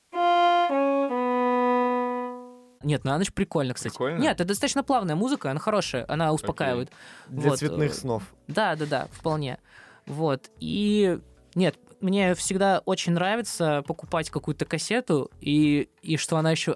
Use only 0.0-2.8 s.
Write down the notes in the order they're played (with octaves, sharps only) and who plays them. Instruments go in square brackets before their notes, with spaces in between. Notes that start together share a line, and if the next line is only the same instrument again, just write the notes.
[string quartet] F4
C#4
B3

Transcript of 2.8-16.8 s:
Нет, на ночь прикольно, кстати. Прикольно? Нет, это достаточно плавная музыка, она хорошая, она успокаивает. Для Вот, цветных э, снов. да, да, да, вполне. Вот. И нет, мне всегда очень нравится покупать какую-то кассету, и, и что она еще...